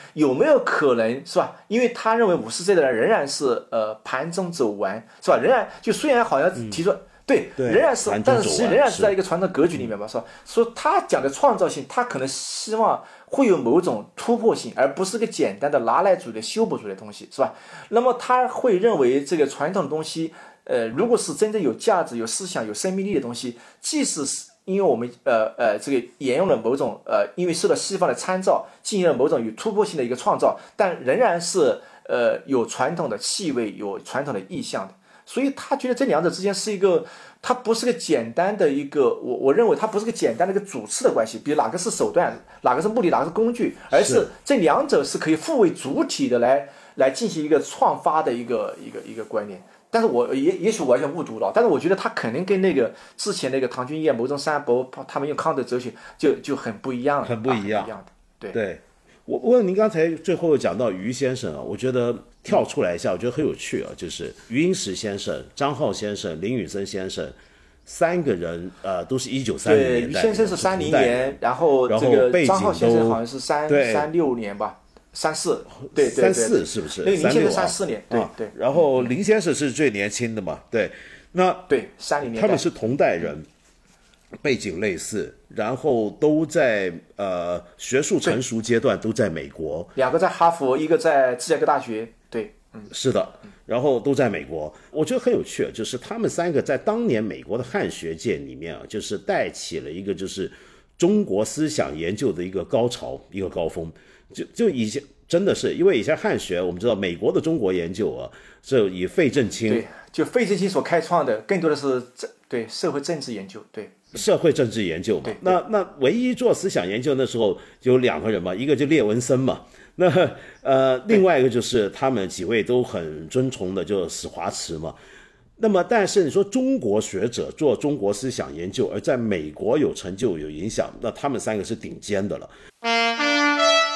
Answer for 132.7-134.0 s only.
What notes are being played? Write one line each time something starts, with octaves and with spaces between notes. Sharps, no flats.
A#3
D4
E5